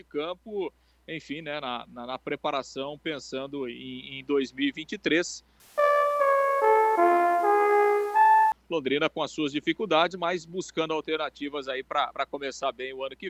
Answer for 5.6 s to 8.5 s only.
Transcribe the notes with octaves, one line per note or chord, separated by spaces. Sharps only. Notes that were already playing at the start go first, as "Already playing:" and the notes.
D5
C#5
A4
F4
G#4
A5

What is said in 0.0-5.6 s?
campo enfim, né, na, na, na preparação, pensando em, em 2023.